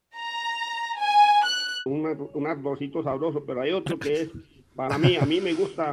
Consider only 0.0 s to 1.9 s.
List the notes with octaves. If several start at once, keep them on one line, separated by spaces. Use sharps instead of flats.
A#5
G#5
F#6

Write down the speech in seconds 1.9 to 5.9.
un ardorcito sabroso, pero hay otro que es para mí, a mí me gusta,